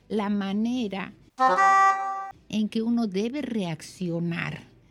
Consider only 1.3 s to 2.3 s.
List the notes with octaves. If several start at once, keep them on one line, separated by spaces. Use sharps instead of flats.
C4
F#3
G4